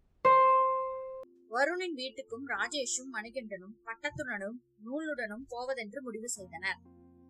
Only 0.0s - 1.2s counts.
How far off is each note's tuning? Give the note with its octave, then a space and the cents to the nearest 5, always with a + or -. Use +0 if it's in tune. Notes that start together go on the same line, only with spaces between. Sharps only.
C5 +5